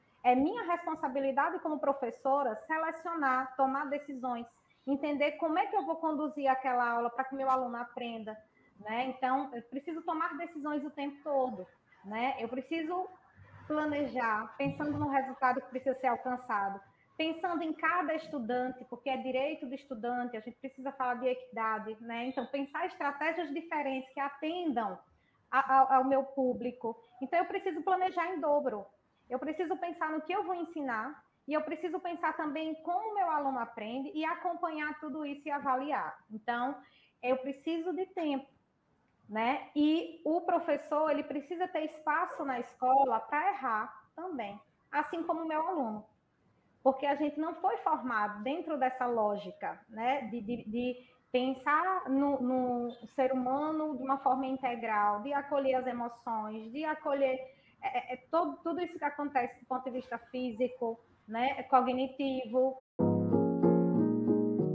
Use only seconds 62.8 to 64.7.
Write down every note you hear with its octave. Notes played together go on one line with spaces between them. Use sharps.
G#2 F3 B3
F3 A#3 C#4 G#4
F3 A#3 C#4 G#4
A#2 G#3 D#4
A#2 G#3 D#4
D#3 F#3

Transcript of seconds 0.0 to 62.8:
é minha responsabilidade como professora selecionar, tomar decisões, entender como é que eu vou conduzir aquela aula para que meu aluno aprenda, né? Então, eu preciso tomar decisões o tempo todo, né? Eu preciso planejar, pensando no resultado que precisa ser alcançado, pensando em cada estudante, porque é direito do estudante, a gente precisa falar de equidade, né? Então, pensar estratégias diferentes que atendam ao, meu público. Então, eu preciso planejar em dobro, eu preciso pensar no que eu vou ensinar e eu preciso pensar também como o meu aluno aprende e acompanhar tudo isso e avaliar. Então, eu preciso de tempo, né? E o professor, ele precisa ter espaço na escola para errar também, assim como o meu aluno. Porque a gente não foi formado dentro dessa lógica, né? De, de, de pensar no, no ser humano de uma forma integral, de acolher as emoções, de acolher é, é, é todo, tudo isso que acontece do ponto de vista físico, né, é cognitivo.